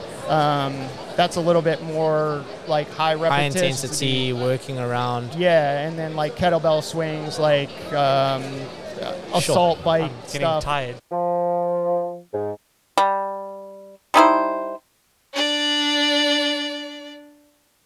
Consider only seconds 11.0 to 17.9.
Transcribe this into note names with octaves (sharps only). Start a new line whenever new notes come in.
F3
G#2
G3
G3 D#4 E4 C5
D4 D5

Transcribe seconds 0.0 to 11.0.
Um, that's a little bit more like high High repetition intensity, working around. yeah and then like kettlebell swings like um, assault bike I'm getting stuff tired.